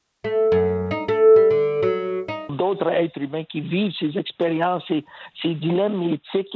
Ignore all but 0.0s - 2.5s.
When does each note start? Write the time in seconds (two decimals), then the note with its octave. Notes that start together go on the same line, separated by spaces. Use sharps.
0.24 A3
0.52 F#2
0.91 D#4
1.08 A3
1.36 G3
1.50 D3
1.83 F#3
2.28 D#4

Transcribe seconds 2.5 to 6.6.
d'autres êtres humains qui vivent ces expériences, ces, dilemmes éthiques